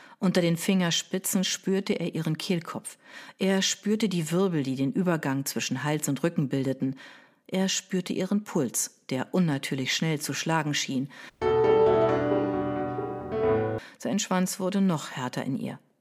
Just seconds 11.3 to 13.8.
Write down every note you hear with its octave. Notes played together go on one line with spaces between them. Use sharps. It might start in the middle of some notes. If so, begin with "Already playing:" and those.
B2 A4
G3 A4
B2 E4
E4
B2 D4
G3
B2
B2
G3
B2
A3
A2 B3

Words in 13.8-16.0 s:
Sein Schwanz wurde noch härter in ihr.